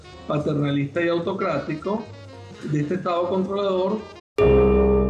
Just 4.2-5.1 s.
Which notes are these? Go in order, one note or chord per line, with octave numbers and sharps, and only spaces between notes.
C2 G#4